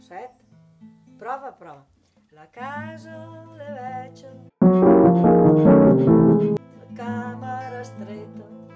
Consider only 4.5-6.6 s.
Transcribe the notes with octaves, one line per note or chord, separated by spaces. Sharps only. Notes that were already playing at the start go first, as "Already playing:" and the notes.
F#3
A#3 C#4 E4 G4
F3
A#3 D#4 G#4
D#3
F#3 A3 C#4
C3
E3 A3
G#3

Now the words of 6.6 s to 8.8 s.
la camera stretta,